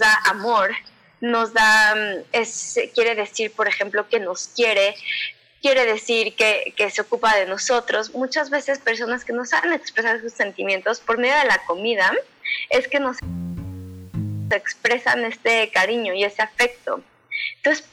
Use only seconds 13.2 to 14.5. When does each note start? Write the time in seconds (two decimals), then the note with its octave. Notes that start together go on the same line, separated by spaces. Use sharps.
13.22 F2
13.57 F#2
14.14 G#2 D#3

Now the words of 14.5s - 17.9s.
expresan este cariño y ese afecto. Entonces,